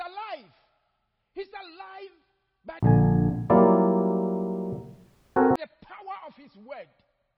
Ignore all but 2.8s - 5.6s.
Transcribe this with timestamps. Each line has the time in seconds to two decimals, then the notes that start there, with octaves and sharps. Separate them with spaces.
2.83 A#1 D3 G#5
3.50 F#3 G3 A#3 E4 F4 D5
5.36 C4 F#4 A4 A#4 F#5 G#5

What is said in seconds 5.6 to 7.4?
the power of His word.